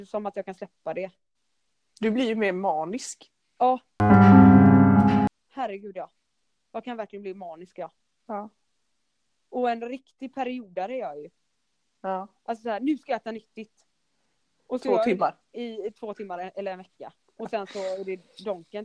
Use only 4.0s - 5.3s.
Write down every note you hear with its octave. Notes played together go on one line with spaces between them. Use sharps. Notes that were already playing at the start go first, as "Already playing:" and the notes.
Already playing: G#2
G3
F2
C#3
F2
G#3